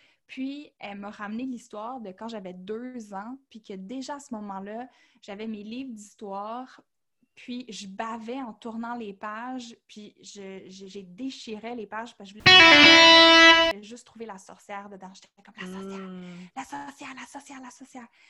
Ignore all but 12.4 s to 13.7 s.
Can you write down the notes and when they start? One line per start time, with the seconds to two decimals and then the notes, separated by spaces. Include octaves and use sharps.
12.47 F#4
12.60 E4
12.72 D4
12.84 E4